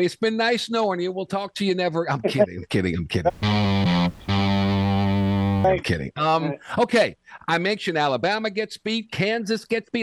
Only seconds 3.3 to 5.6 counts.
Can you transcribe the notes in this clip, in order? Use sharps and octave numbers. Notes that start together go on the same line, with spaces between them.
G#2
G2
F2
G2